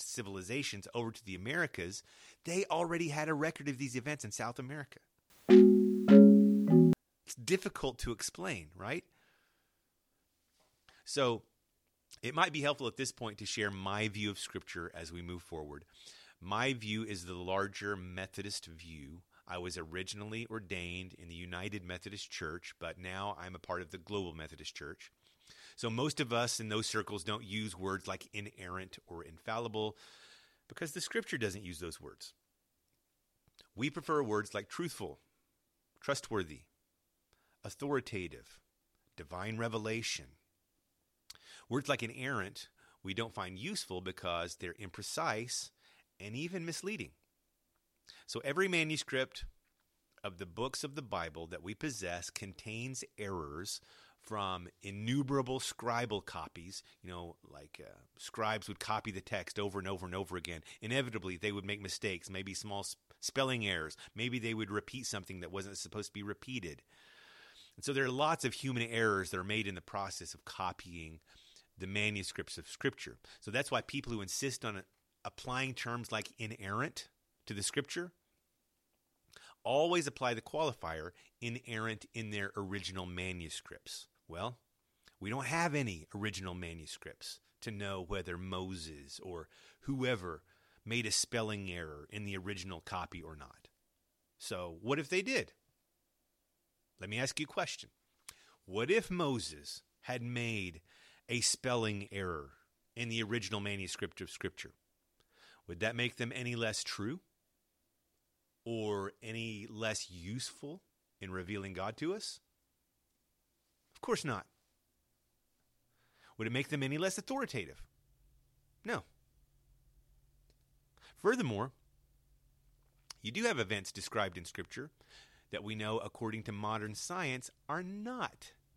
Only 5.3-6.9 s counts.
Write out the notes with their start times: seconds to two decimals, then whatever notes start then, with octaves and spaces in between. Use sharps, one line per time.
5.49 G#3 B3 F#4
6.08 G#3 C#4 G#4 C#5
6.68 E3 B3 F#4